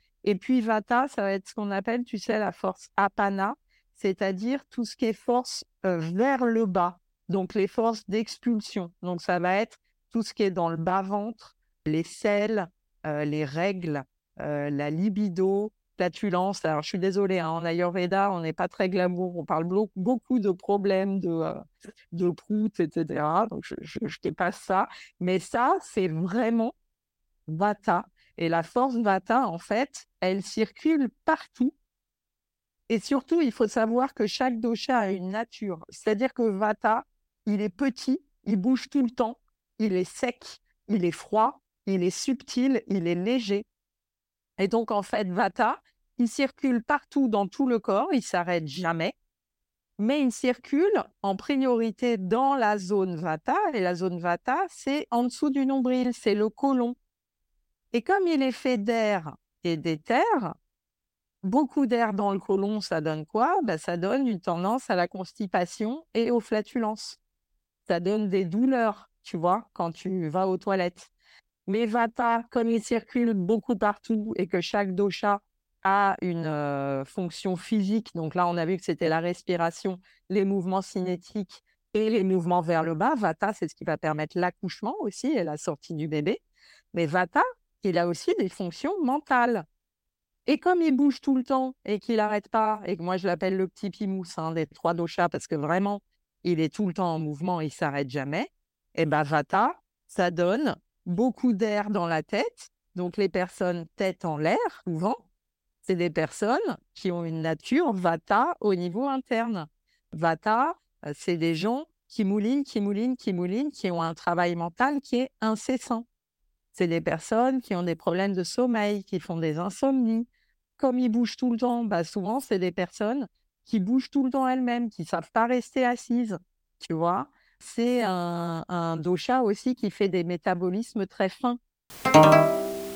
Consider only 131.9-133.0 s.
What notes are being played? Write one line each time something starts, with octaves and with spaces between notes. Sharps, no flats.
C4
D#3
G3
E4